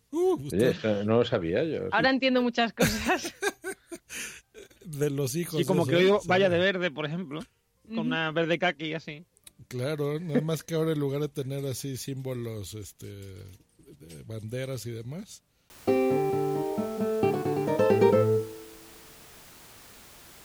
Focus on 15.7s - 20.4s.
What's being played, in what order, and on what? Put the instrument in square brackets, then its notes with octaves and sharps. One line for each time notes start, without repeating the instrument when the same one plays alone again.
[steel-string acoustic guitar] C4 G4
D3
D3
D#4
A3
A3
D3 G4
F#4
D3 F#4
G4
D#4 A#4 D5
A4 C5
A2 G4
G4 A#4
A2 A4 C5